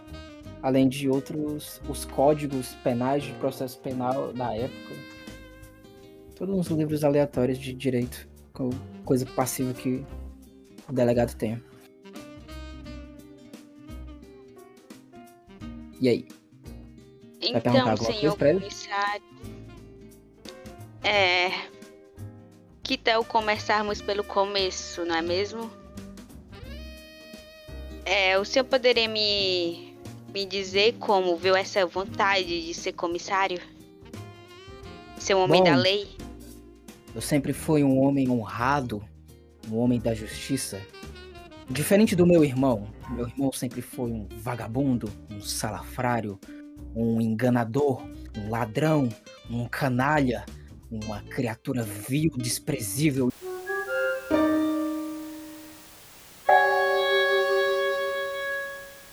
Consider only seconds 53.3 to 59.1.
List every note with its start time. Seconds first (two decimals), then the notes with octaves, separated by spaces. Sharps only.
53.42 F#4
53.67 G4 G#6
53.87 C5 F6
54.31 D#4 D5
56.49 G4 C#5 D5 F#5 G#5